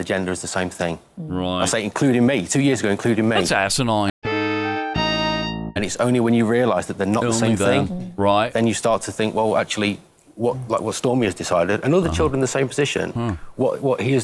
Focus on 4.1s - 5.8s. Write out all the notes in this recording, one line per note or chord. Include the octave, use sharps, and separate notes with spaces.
G#2 D#4 A4
G5
A1 D#4 A#5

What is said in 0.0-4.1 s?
gender is the same thing. Right. I say, including me, two years ago, including me. That's asinine.